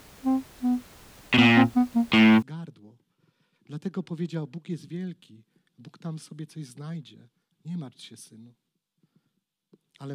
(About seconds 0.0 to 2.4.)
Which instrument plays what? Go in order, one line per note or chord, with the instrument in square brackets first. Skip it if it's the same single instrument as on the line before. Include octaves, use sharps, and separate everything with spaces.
[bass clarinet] C4
B3
[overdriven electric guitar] B2
[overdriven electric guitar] A#2 [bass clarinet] B3
[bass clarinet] C4
B3
A#3
[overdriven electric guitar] A2 [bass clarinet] A3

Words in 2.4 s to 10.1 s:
gardło. Dlatego powiedział, Bóg jest wielki, Bóg tam sobie coś znajdzie. Nie martw się, synu. Ale